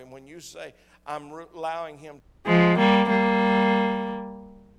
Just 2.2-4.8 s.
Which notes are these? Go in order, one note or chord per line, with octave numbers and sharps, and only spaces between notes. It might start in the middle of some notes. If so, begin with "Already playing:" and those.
F3 G#3
G3 A#3
G3 A#3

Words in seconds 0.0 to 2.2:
and when you say, I'm allowing him